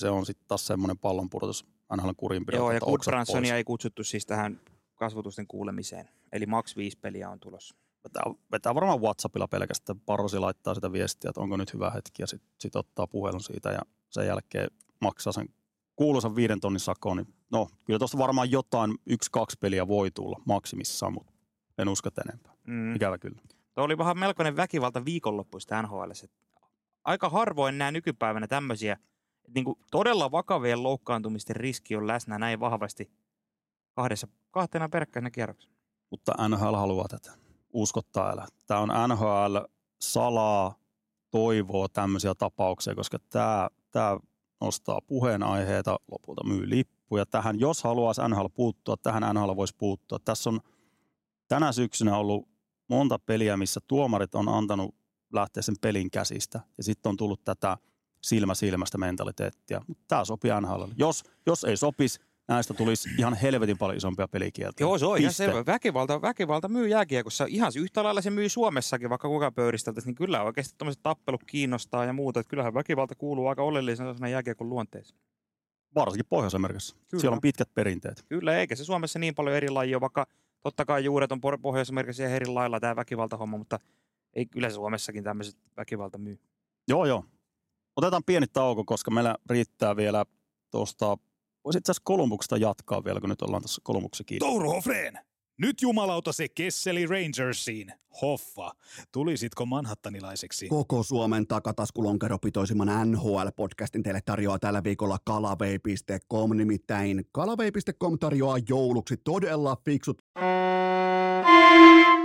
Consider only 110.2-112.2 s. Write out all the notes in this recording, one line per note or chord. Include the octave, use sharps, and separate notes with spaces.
F#3
E4 F4 C6